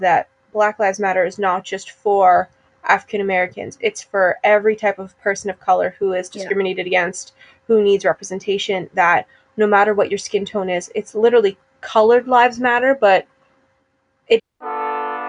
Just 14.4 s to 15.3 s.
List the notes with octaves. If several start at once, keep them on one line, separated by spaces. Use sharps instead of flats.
B3 D4 F4 A4